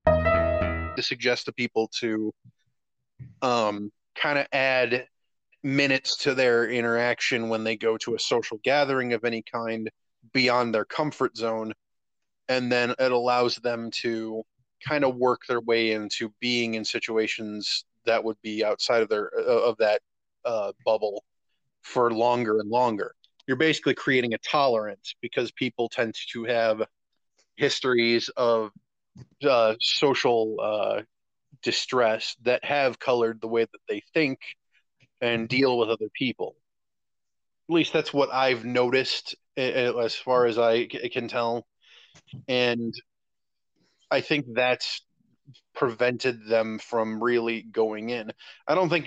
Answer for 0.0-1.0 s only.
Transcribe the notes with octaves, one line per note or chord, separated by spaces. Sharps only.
E2 D#5
E5
E2
E2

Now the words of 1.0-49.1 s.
to suggest to people to um, kind of add minutes to their interaction when they go to a social gathering of any kind beyond their comfort zone and then it allows them to kind of work their way into being in situations that would be outside of their uh, of that uh, bubble for longer and longer you're basically creating a tolerance because people tend to have histories of uh, social uh, distress that have colored the way that they think and deal with other people. At least that's what I've noticed as far as I can tell. And I think that's prevented them from really going in. I don't think